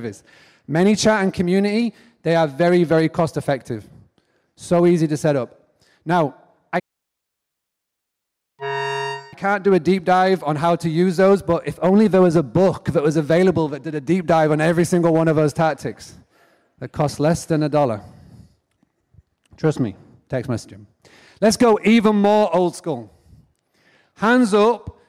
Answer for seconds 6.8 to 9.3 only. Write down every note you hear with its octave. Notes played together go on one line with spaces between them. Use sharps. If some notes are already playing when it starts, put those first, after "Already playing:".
C#3 A#5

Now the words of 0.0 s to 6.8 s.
this. ManyChat and community, they are very, very cost effective. So easy to set up. Now, I